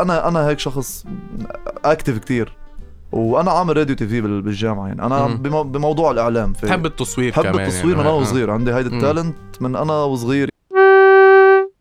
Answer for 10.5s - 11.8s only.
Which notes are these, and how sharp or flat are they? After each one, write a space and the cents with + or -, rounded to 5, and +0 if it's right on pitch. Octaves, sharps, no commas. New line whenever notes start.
G4 -30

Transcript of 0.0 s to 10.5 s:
أنا أنا هيك شخص اكتف كتير وأنا عامل راديو تي في بال- بالجامعة يعني أنا. بمو بموضوع الإعلام في بحب التصوير بحب كمان التصوير يعني. من أنا آه. وصغير عندي هيدي مم. التالنت من أنا وصغير